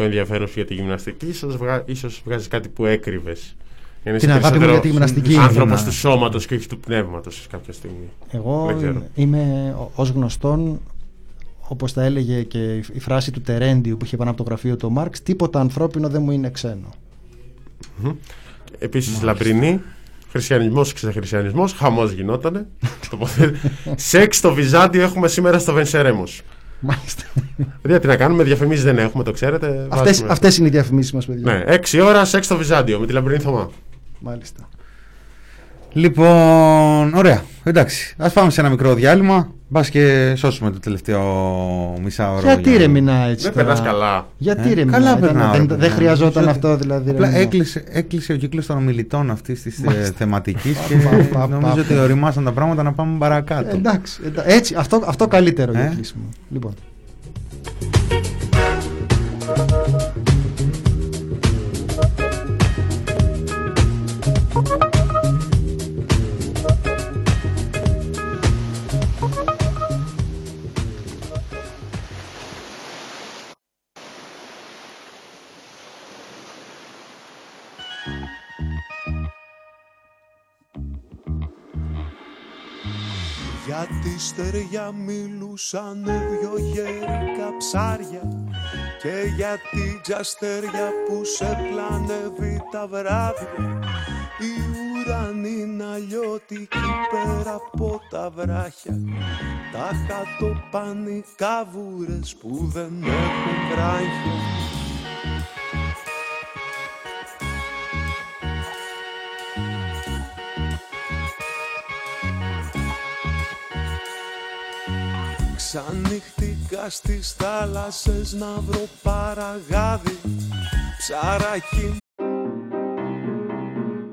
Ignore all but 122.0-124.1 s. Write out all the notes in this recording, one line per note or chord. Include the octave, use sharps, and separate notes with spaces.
G3 C4 D#4
A#2
G3 C4 D#4
C2
A#2 G#3
C2
A#2 G#3